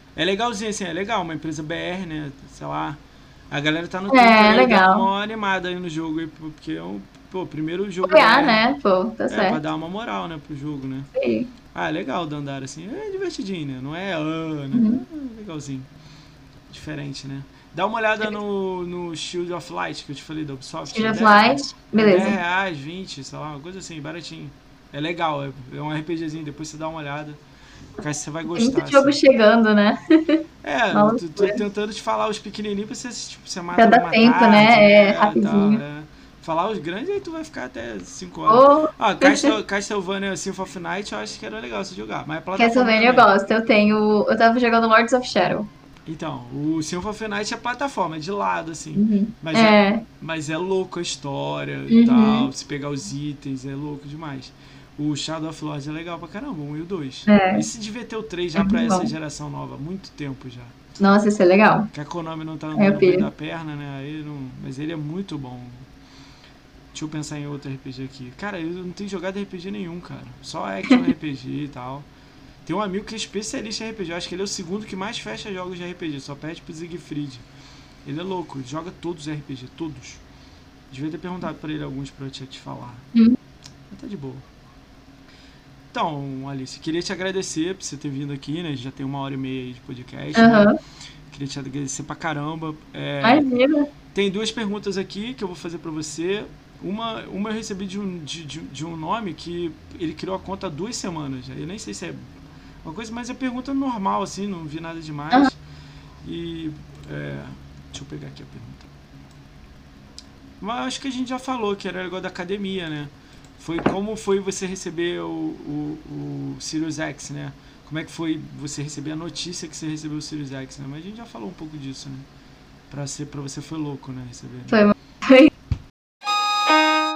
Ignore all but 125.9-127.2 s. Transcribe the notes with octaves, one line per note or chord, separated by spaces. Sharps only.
G#5 D#6
D#4